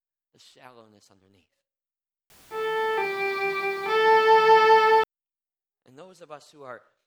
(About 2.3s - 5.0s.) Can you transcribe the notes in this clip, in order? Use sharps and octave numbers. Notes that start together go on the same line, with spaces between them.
A4
G4
A4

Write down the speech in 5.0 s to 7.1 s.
And those of us who are